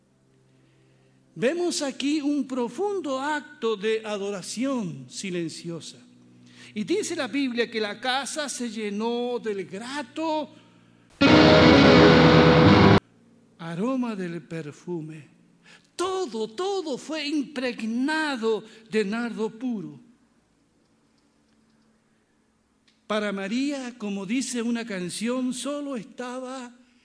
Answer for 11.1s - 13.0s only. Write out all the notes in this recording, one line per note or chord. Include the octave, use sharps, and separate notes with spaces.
C#4
E2 D#3 G#3 B3 D#4
B3
C#4
G#3 B3
E2 D#3 G#3
G#2 E3 G3